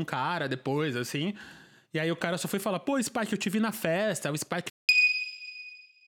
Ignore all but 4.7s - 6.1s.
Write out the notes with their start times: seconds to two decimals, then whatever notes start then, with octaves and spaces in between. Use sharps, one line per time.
4.89 D#7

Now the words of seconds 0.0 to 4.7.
o cara depois, assim. E aí o cara só foi falar, pô, Spike, eu te vi na festa. O Spike